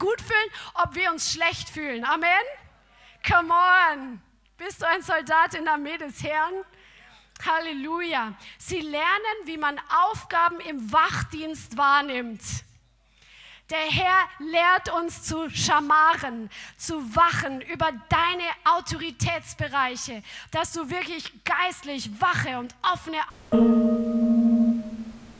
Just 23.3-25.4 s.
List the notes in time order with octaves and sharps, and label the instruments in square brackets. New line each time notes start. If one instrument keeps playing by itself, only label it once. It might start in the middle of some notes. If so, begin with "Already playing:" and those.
[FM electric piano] A3 A#3 D#5